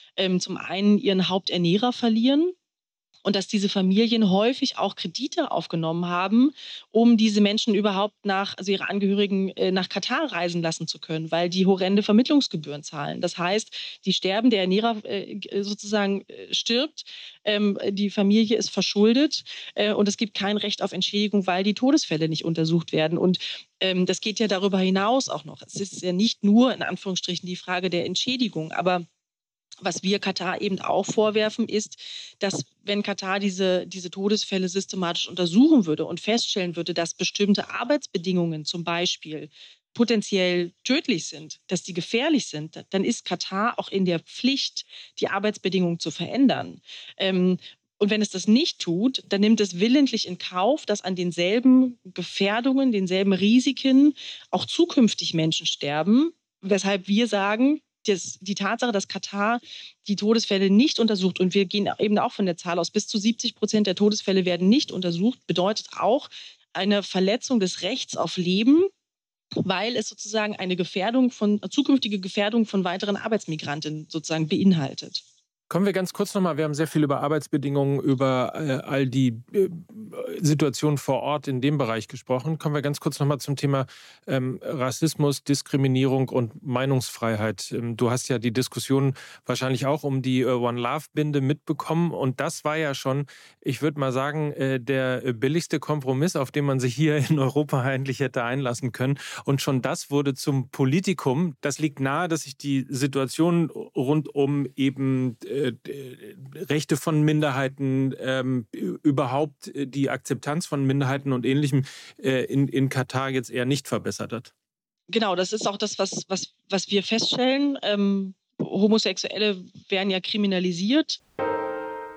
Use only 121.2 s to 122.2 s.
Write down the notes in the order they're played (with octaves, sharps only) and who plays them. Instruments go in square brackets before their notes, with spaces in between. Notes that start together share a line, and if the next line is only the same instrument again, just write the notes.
[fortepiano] D#4 A4 A#4 C5 G5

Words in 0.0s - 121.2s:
ähm, zum einen ihren Haupternährer verlieren und dass diese Familien häufig auch Kredite aufgenommen haben, um diese Menschen überhaupt nach, also ihre Angehörigen äh, nach Katar reisen lassen zu können, weil die horrende Vermittlungsgebühren zahlen. Das heißt, die sterben, der Ernährer äh, sozusagen äh, stirbt, ähm, die Familie ist verschuldet und es gibt kein Recht auf Entschädigung, weil die Todesfälle nicht untersucht werden. Und ähm, das geht ja darüber hinaus auch noch. Es ist ja nicht nur in Anführungsstrichen die Frage der Entschädigung, aber was wir Katar eben auch vorwerfen, ist, dass wenn Katar diese, diese Todesfälle systematisch untersuchen würde und feststellen würde, dass bestimmte Arbeitsbedingungen zum Beispiel potenziell tödlich sind, dass die gefährlich sind, dann ist Katar auch in der Pflicht, die Arbeitsbedingungen zu verändern. Ähm, und wenn es das nicht tut, dann nimmt es willentlich in Kauf, dass an denselben Gefährdungen, denselben Risiken auch zukünftig Menschen sterben. Weshalb wir sagen, das, die Tatsache, dass Katar die Todesfälle nicht untersucht, und wir gehen eben auch von der Zahl aus, bis zu 70 Prozent der Todesfälle werden nicht untersucht, bedeutet auch eine Verletzung des Rechts auf Leben, weil es sozusagen eine Gefährdung von, zukünftige Gefährdung von weiteren Arbeitsmigranten sozusagen beinhaltet. Kommen wir ganz kurz nochmal, wir haben sehr viel über Arbeitsbedingungen, über äh, all die äh, Situationen vor Ort in dem Bereich gesprochen. Kommen wir ganz kurz nochmal zum Thema ähm, Rassismus, Diskriminierung und Meinungsfreiheit. Ähm, du hast ja die Diskussion wahrscheinlich auch um die äh, One Love-Binde mitbekommen und das war ja schon, ich würde mal sagen, äh, der billigste Kompromiss, auf den man sich hier in Europa eigentlich hätte einlassen können. Und schon das wurde zum Politikum. Das liegt nahe, dass sich die Situation rund um eben äh, Rechte von Minderheiten, ähm, überhaupt äh, die Akzeptanz von Minderheiten und Ähnlichem äh, in, in Katar jetzt eher nicht verbessert hat. Genau, das ist auch das, was, was, was wir feststellen. Ähm, Homosexuelle werden ja kriminalisiert.